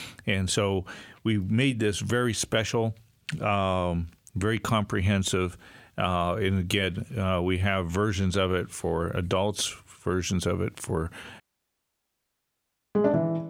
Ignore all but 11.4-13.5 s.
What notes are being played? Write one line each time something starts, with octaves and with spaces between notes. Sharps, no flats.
G#3
D4
E3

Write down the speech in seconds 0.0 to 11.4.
And so we made this very special, um, very comprehensive. Uh, and again, uh, we have versions of it for adults, versions of it for